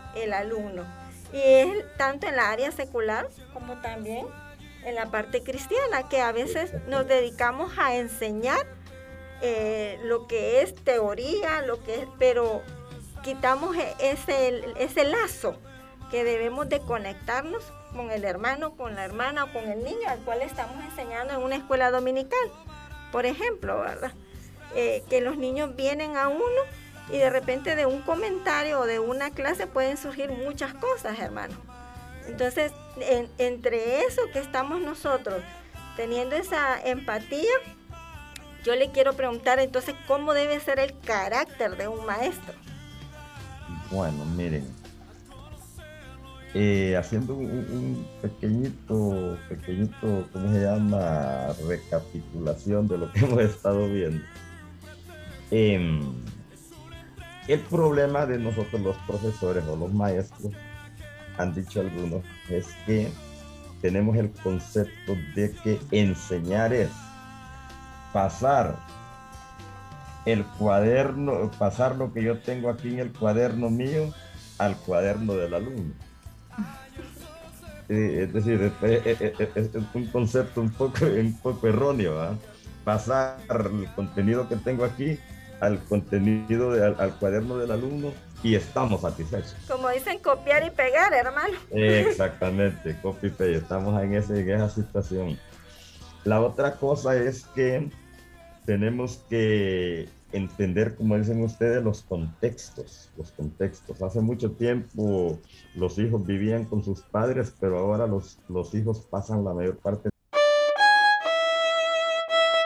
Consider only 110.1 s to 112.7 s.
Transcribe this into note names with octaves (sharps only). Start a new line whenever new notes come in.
D5
G#5
E5
E5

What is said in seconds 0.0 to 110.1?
el alumno. Y es tanto en la área secular como también en la parte cristiana, que a veces nos dedicamos a enseñar lo que es teoría, lo que es, pero quitamos e, ese, ese lazo que debemos de conectarnos con el hermano, con la hermana o con el niño al cual estamos enseñando en una escuela dominical. Por ejemplo, ¿verdad? Eh, que los niños vienen a uno y de repente de un comentario o de una clase pueden surgir muchas cosas, hermano. Entonces, entre eso que estamos nosotros teniendo esa empatía, yo le quiero preguntar entonces cómo debe ser el carácter de un maestro. Bueno, miren, eh, haciendo un, pequeñito, pequeñito, ¿cómo se llama? Recapitulación de lo que hemos estado viendo. Em, el problema de nosotros los profesores o los maestros, han dicho algunos, es que tenemos el concepto de que enseñar es pasar el cuaderno, pasar lo que yo tengo aquí en el cuaderno mío al cuaderno del alumno es decir, es, un concepto un poco, un poco erróneo, pasar el contenido que tengo aquí al contenido, al, cuaderno del alumno y estamos satisfechos. Como dicen, copiar y pegar, hermano. Exactamente, copy y pegar, estamos en, ese, en esa situación. La otra cosa es que tenemos que entender, como dicen ustedes, los contextos, los contextos. Hace mucho tiempo los hijos vivían con sus padres, pero ahora los, los hijos pasan la mayor parte